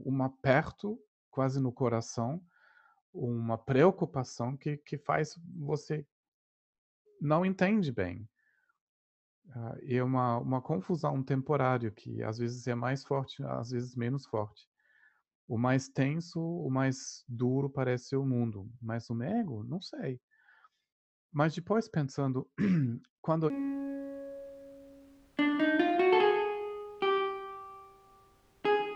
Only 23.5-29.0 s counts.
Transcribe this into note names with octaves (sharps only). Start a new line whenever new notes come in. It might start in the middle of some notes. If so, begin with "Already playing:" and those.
Already playing: C#4
D4
D#4
F4
F#4
A4
G#4
G4
G#4